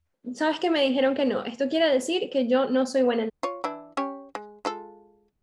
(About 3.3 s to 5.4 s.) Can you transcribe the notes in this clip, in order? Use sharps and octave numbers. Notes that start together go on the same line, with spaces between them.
F4 C#5
E3 D4 E4
C#4 G4 C#5
G#3
G#3 F4 A4